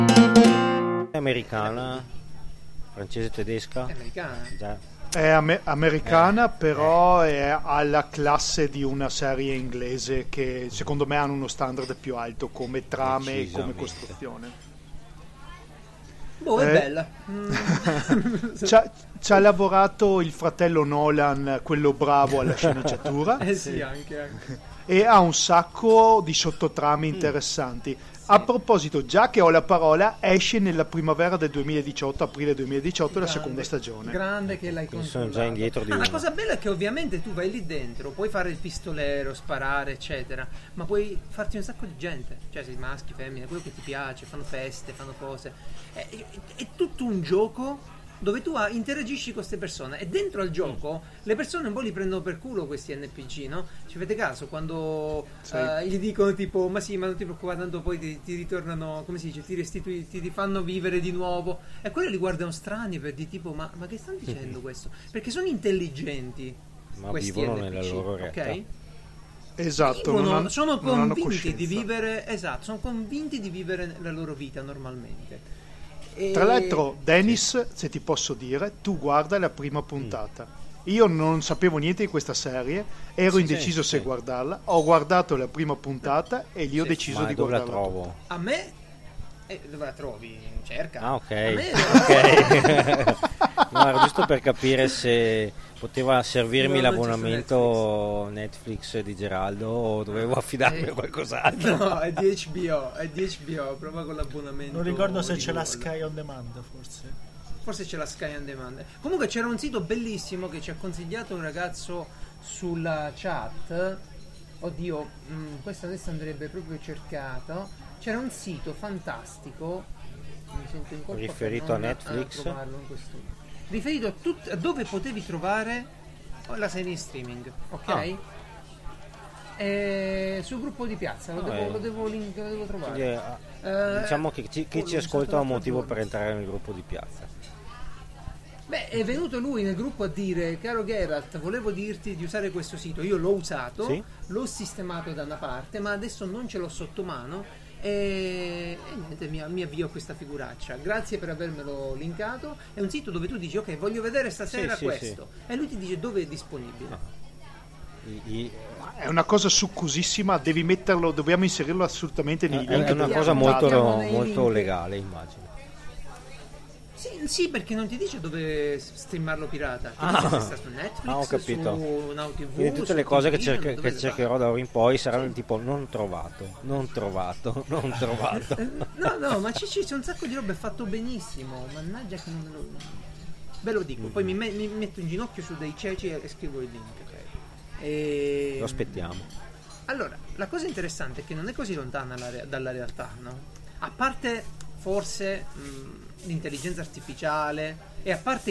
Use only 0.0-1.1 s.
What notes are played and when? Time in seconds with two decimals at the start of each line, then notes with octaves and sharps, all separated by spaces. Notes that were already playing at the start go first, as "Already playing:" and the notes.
Already playing: A#2 F3
0.09 C4
0.16 A#3
0.36 A#3
0.44 A#2 F3 C4